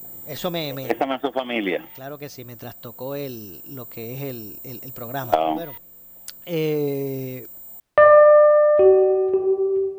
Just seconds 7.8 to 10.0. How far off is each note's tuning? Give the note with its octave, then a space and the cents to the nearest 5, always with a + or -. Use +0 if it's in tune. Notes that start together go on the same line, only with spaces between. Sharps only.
D5 +30
F#4 +45
G4 -20